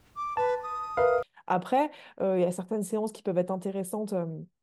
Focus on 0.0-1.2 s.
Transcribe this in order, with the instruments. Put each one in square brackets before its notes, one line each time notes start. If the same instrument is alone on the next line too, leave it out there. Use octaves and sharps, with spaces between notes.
[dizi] D6
[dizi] B4 [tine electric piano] A5
[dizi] D#6
[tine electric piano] A#4 E5 F5 [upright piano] B4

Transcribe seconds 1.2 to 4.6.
Après, euh, il y a certaines séances qui peuvent être intéressantes. euh,